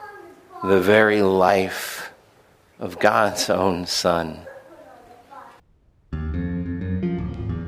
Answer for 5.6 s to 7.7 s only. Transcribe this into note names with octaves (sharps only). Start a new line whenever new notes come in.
D#2
F2
F2
F#2
F3
D1
G#1
E2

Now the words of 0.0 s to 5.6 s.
the very life of God's own Son,